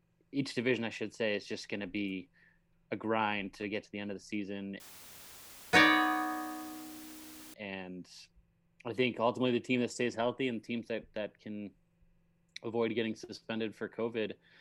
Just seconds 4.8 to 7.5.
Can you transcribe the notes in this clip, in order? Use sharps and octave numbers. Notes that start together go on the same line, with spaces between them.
B3 D#4 C#5 D5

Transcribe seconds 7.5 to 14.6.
And I think ultimately the team that stays healthy and teams that that can avoid getting suspended for COVID